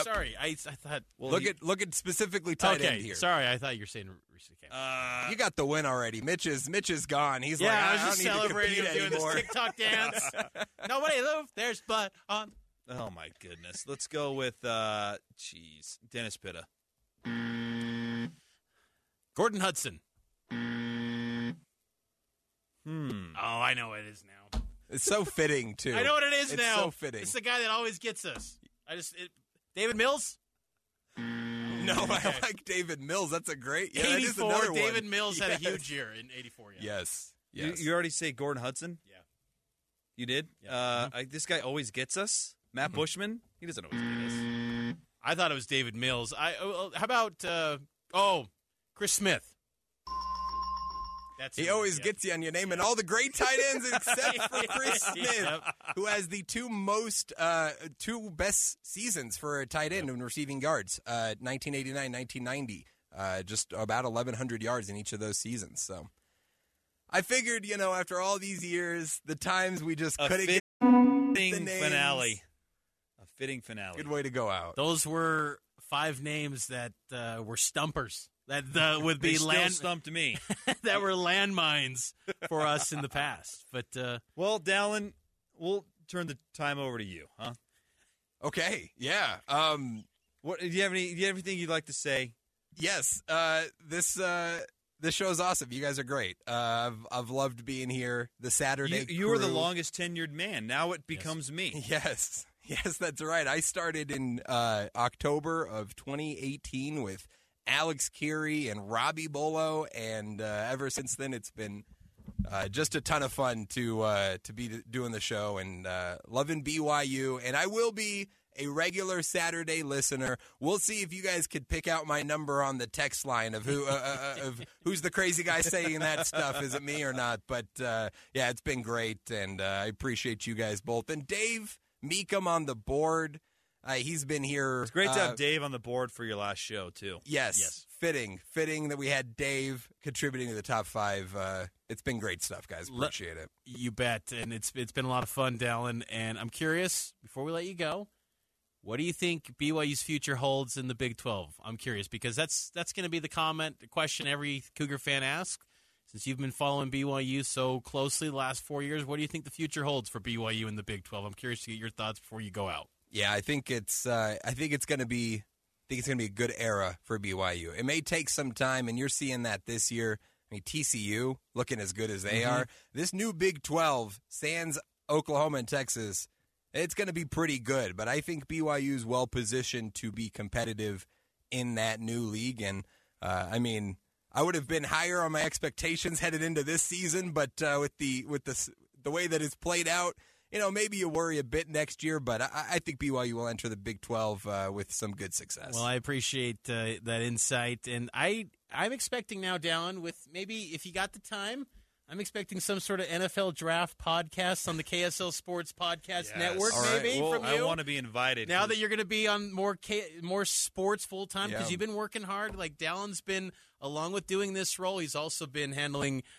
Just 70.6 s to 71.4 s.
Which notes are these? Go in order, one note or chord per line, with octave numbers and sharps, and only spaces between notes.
B3 C#4
C#4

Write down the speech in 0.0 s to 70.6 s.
sorry. I, I thought. Well, look he- at look at specifically tight okay, end here. sorry. I thought you were saying recently came. Uh, you got the win already. Mitch is Mitch is gone. He's yeah, like, I I, was don't just need to celebrating doing anymore. this TikTok dance. Nobody look. There's but on. Oh my goodness. Let's go with uh jeez, Dennis Pitta. Gordon Hudson. Hmm. Oh, I know what it is now. It's so fitting too. I know what it is it's now. So fitting. It's the guy that always gets us. I just it, David Mills. no, I like David Mills. That's a great. Yeah, that is 84. another one. David Mills had a huge year in '84. Yeah. Yes. You, Yes. you already say Gordon Hudson? Yeah. You did? Uh, I, this guy always gets us. Matt Bushman? He doesn't always get us. I thought it was David Mills. I oh, how about uh, oh Chris Smith? That's He always yeah. gets you on your name and all the great tight ends except for Chris Smith, Yep. who has the two most, uh, two best seasons for a tight end in receiving yards, uh, 1989, 1990, uh, just about 1,100 yards in each of those seasons. So I figured, you know, after all these years, the times we just A couldn't get